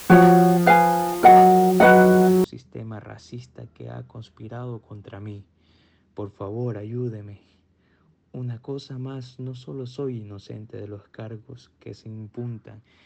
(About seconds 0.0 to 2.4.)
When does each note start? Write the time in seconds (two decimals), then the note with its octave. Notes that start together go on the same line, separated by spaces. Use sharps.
0.10 F3 F#4 C#5 F#5
0.66 B4 F5 G#5
1.23 F#3 A#4 D#5 F#5
1.80 F#3 F#4 B4 D#5 F#5